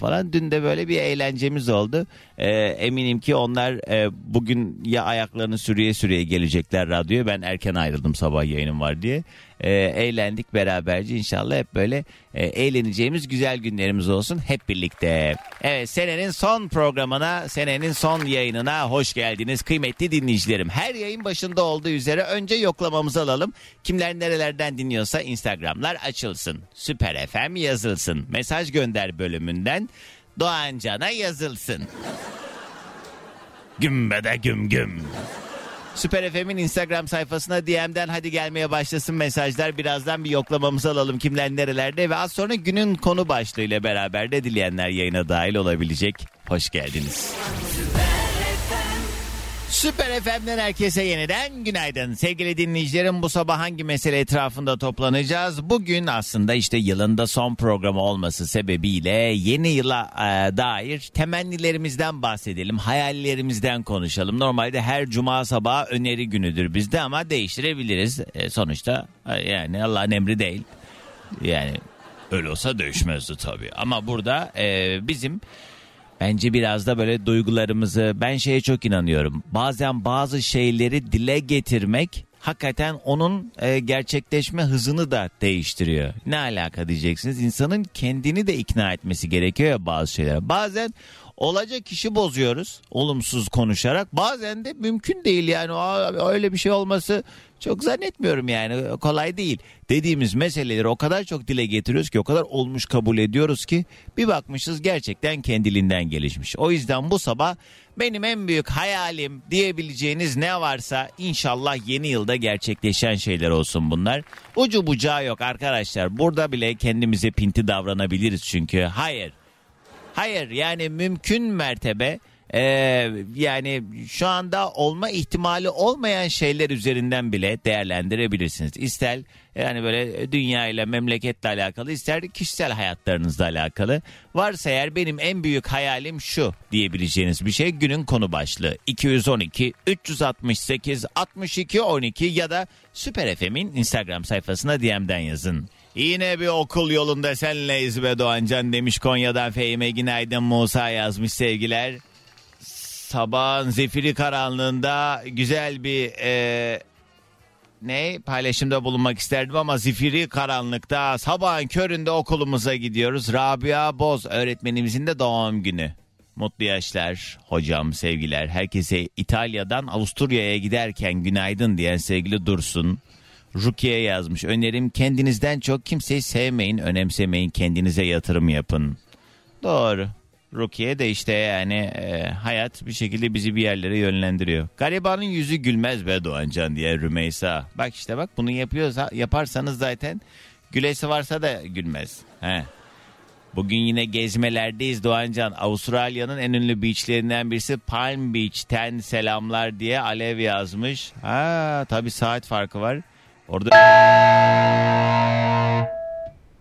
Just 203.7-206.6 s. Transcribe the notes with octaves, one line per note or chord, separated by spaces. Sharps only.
A#2 E5 A5 G#6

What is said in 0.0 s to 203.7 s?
falan. Dün de böyle bir eğlencemiz oldu. E, eminim ki onlar e, bugün ya ayaklarını sürüye sürüye gelecekler radyoya. Ben erken ayrıldım sabah yayınım var diye. E, eğlendik beraberce inşallah hep böyle e, eğleneceğimiz güzel günlerimiz olsun hep birlikte. Evet senenin son programına, senenin son yayınına hoş geldiniz kıymetli dinleyicilerim. Her yayın başında olduğu üzere önce yoklamamızı alalım. Kimler nerelerden dinliyorsa Instagramlar açılsın. Süper FM yazılsın. Mesaj gönder bölümünden Doğan Can'a yazılsın. Gümbede güm güm. Süper FM'in Instagram sayfasına DM'den hadi gelmeye başlasın mesajlar. Birazdan bir yoklamamızı alalım kimler nerelerde ve az sonra günün konu başlığıyla beraber de dileyenler yayına dahil olabilecek. Hoş geldiniz. Süper FM'den herkese yeniden günaydın. Sevgili dinleyicilerim bu sabah hangi mesele etrafında toplanacağız? Bugün aslında işte yılında son programı olması sebebiyle yeni yıla e, dair temennilerimizden bahsedelim. Hayallerimizden konuşalım. Normalde her cuma sabahı öneri günüdür bizde ama değiştirebiliriz. E, sonuçta e, yani Allah'ın emri değil. Yani öyle olsa dövüşmezdi tabii. Ama burada e, bizim Bence biraz da böyle duygularımızı ben şeye çok inanıyorum. Bazen bazı şeyleri dile getirmek hakikaten onun e, gerçekleşme hızını da değiştiriyor. Ne alaka diyeceksiniz? İnsanın kendini de ikna etmesi gerekiyor ya bazı şeyler. Bazen olacak işi bozuyoruz olumsuz konuşarak. Bazen de mümkün değil yani öyle bir şey olması çok zannetmiyorum yani kolay değil. Dediğimiz meseleleri o kadar çok dile getiriyoruz ki o kadar olmuş kabul ediyoruz ki bir bakmışız gerçekten kendiliğinden gelişmiş. O yüzden bu sabah benim en büyük hayalim diyebileceğiniz ne varsa inşallah yeni yılda gerçekleşen şeyler olsun bunlar. Ucu bucağı yok arkadaşlar burada bile kendimize pinti davranabiliriz çünkü hayır Hayır yani mümkün mertebe e, yani şu anda olma ihtimali olmayan şeyler üzerinden bile değerlendirebilirsiniz. İster yani böyle dünya ile memleketle alakalı ister kişisel hayatlarınızla alakalı. Varsa eğer benim en büyük hayalim şu diyebileceğiniz bir şey günün konu başlığı 212 368 62 12 ya da Süper FM'in Instagram sayfasına DM'den yazın. Yine bir okul yolunda senleyiz be Doğancan demiş Konya'dan Fehime Günaydın Musa yazmış sevgiler. Sabahın zifiri karanlığında güzel bir e, ne paylaşımda bulunmak isterdim ama zifiri karanlıkta sabahın köründe okulumuza gidiyoruz. Rabia Boz öğretmenimizin de doğum günü. Mutlu yaşlar hocam sevgiler. Herkese İtalya'dan Avusturya'ya giderken günaydın diyen sevgili Dursun. Rukiye yazmış. Önerim kendinizden çok kimseyi sevmeyin, önemsemeyin, kendinize yatırım yapın. Doğru. Rukiye de işte yani e, hayat bir şekilde bizi bir yerlere yönlendiriyor. Garibanın yüzü gülmez be Doğancan diye Rümeysa. Bak işte bak bunu yapıyorsa yaparsanız zaten gülesi varsa da gülmez. He. Bugün yine gezmelerdeyiz Doğancan. Avustralya'nın en ünlü beachlerinden birisi Palm Beach'ten selamlar diye Alev yazmış. Ha tabi saat farkı var. Orada